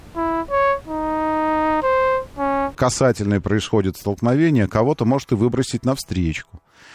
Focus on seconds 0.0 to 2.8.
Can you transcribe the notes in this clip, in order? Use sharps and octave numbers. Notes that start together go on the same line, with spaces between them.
E4
C#5
D#4
C5
C#4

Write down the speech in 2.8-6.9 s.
касательной происходит столкновение, кого-то может и выбросить навстречку.